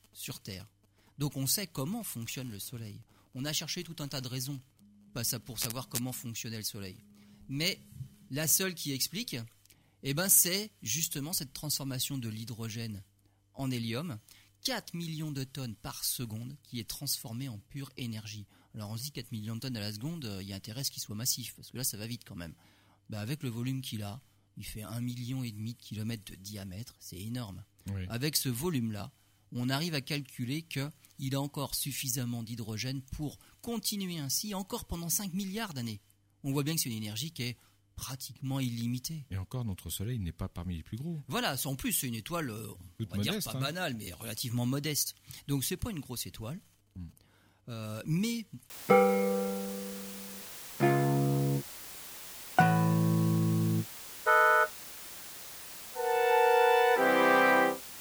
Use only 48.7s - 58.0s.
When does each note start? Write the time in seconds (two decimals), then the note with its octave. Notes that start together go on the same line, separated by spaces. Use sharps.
48.90 G3 A#4 B4 G5
50.80 C#2 F4
52.59 A2 E3 F#5
54.26 A4 B4 D#5
55.97 A#4 B4 F#5 A5
56.97 E3 G3 B3 C4 E4 G4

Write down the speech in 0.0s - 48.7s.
sur Terre. Donc on sait comment fonctionne le soleil. On a cherché tout un tas de raisons pas ça pour savoir comment fonctionnait le soleil. Mais la seule qui explique, eh ben, c'est justement cette transformation de l'hydrogène en hélium, 4 millions de tonnes par seconde qui est transformée en pure énergie. Alors on se dit 4 millions de tonnes à la seconde, euh, il y a intérêt à ce qu'il soit massif, parce que là ça va vite quand même. Bah, avec le volume qu'il a, il fait un million et demi de kilomètres de diamètre, c'est énorme. Oui. Avec ce volume-là, on arrive à calculer qu'il a encore suffisamment d'hydrogène pour continuer ainsi encore pendant 5 milliards d'années. On voit bien que c'est une énergie qui est pratiquement illimitée. Et encore, notre Soleil n'est pas parmi les plus gros. Voilà, en plus c'est une étoile, euh, on va dire pas hein. banale, mais relativement modeste. Donc c'est pas une grosse étoile, Hmm. Euh, mais